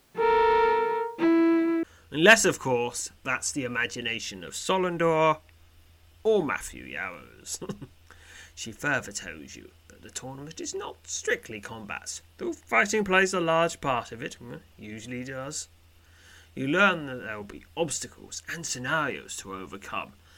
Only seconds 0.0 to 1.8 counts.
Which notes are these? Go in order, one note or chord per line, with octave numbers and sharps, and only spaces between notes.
A4 A#4
E4